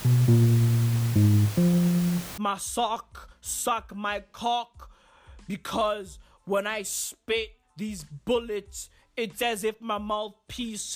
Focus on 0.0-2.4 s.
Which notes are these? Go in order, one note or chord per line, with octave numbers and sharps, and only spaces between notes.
B2
A#2
G#2
F3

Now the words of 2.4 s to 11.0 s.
my sock, suck my cock, because when I spit these bullets, it's as if my mouthpiece